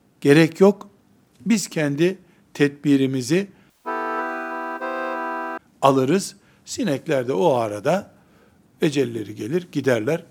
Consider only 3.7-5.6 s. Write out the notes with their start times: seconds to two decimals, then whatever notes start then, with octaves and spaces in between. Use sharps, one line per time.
3.86 B3 E4 G4 A4
4.17 B4
4.80 B3 E4 G4 C5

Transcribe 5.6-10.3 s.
alırız. Sinekler de o arada ecelleri gelir, giderler.